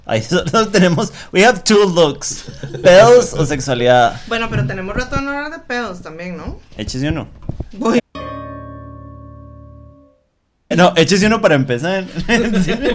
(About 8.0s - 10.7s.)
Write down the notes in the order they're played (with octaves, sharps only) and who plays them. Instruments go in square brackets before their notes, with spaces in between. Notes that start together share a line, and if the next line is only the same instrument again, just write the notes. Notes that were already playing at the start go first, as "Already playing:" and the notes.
[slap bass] D2 A2 [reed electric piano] C#4 [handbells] C5 D5 C#6 [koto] D#5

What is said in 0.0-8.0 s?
Ahí solo tenemos. We have two looks: pedos o sexualidad. Bueno, pero tenemos rato de no hablar de pedos también, ¿no? Échese uno. Voy.